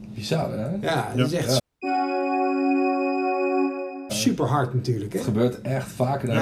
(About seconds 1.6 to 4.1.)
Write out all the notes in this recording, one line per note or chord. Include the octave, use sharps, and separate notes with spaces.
C#4 F#4 D#7